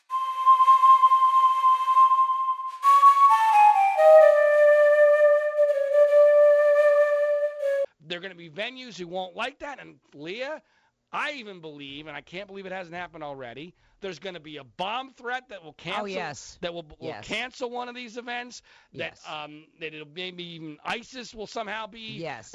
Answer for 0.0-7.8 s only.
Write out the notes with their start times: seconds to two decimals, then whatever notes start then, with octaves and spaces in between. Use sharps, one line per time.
0.11 C6
2.84 C#6
3.06 C#6
3.29 A5
3.52 G#5
3.74 G5
3.97 D#5
4.21 D5
5.57 D5
5.68 D5
5.73 C#5
5.91 D5
6.07 D5
7.61 C#5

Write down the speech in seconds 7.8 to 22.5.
There are going to be venues who won't like that. And Leah, I even believe, and I can't believe it hasn't happened already. There's going to be a bomb threat that will cancel. Oh yes. That will, will yes. cancel one of these events. That yes. um that it'll maybe even ISIS will somehow be yes.